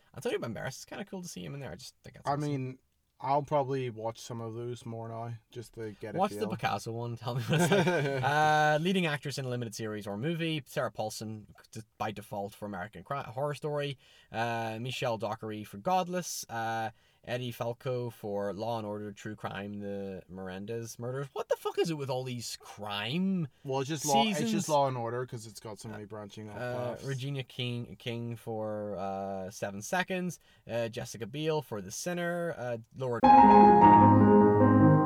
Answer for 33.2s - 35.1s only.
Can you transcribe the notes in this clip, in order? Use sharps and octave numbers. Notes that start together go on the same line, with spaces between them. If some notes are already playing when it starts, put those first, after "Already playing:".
C4 G#5
A#5
G#3
G#5
F3
G#2 A#5
C4
G#3
G#2
C4
D#3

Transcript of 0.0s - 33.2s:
Antonio Banderas it's kind of cool to see him in there. I just think that's I awesome. mean, I'll probably watch some of those more now just to get a Watch feel. the Picasso one. Tell me what it's like. uh, leading actress in a limited series or movie: Sarah Paulson by default for American Horror Story, uh, Michelle Dockery for Godless, uh, Edie Falco for Law and Order: True Crime: The Menendez Murders. What the fuck is it with all these crime? Well, it's just law. It's just Law and Order because it's got so many branching off Uh. Regina King King for uh, Seven Seconds, uh, Jessica Biel for The Sinner, uh, Laura